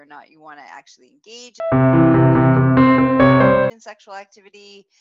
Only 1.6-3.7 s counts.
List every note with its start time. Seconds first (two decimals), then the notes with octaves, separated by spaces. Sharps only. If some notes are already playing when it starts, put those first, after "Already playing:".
Already playing: E5
1.72 C3
1.93 E3
2.14 C3
2.35 C3
2.56 C3
2.77 C4
2.98 C4
3.20 C3 C#5
3.40 G3 C5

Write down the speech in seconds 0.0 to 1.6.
not you want to actually engage